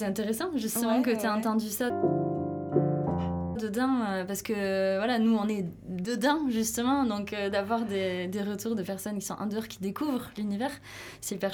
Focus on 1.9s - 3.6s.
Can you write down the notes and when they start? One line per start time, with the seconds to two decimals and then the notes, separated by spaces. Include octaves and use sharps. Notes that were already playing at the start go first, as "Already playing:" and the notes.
Already playing: G2 F4
2.02 D3 F3 E4
2.37 G2
2.72 D3 F3
3.07 F2